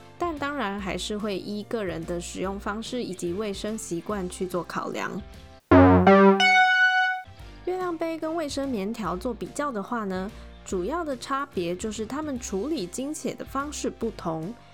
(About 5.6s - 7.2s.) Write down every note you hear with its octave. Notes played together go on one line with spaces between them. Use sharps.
F#2
G3
F#5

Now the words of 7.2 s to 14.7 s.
月亮杯跟卫生棉条做比较的话呢，主要的差别就是它们处理精血的方式不同。